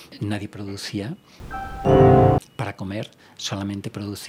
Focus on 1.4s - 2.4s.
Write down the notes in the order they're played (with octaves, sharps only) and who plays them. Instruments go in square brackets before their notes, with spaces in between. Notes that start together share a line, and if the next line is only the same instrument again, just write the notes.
[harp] G5 E6 G6
[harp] G1 C2 [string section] G#2 D#3 G#3 [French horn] C3 [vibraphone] F5 F#5